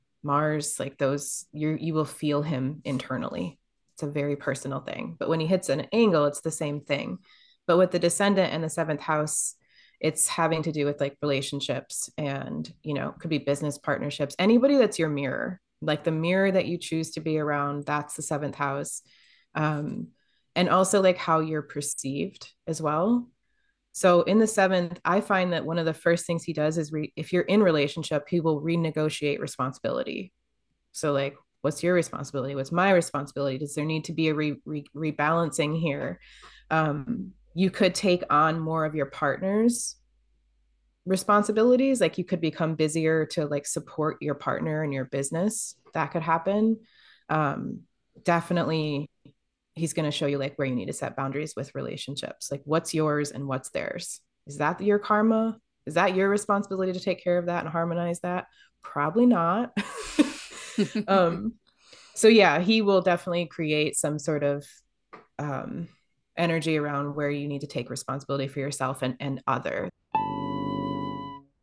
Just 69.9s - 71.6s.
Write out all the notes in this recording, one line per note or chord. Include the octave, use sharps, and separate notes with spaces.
G1 C#3 C#4 A5 B5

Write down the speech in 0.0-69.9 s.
Mars, like those, you you will feel him internally. It's a very personal thing. But when he hits an angle, it's the same thing. But with the descendant and the seventh house, it's having to do with like relationships and you know could be business partnerships. Anybody that's your mirror like the mirror that you choose to be around that's the seventh house. Um and also like how you're perceived as well. So in the seventh i find that one of the first things he does is re- if you're in relationship he will renegotiate responsibility. So like what's your responsibility? What's my responsibility? Does there need to be a re- re- rebalancing here? Um you could take on more of your partner's responsibilities like you could become busier to like support your partner and your business. That could happen. Um definitely he's going to show you like where you need to set boundaries with relationships. Like what's yours and what's theirs? Is that your karma? Is that your responsibility to take care of that and harmonize that? Probably not. Um so yeah he will definitely create some sort of um energy around where you need to take responsibility for yourself and, and other.